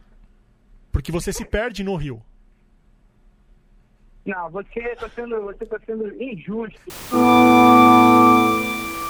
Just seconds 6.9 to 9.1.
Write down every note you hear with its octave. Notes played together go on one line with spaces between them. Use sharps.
A2 B3 D6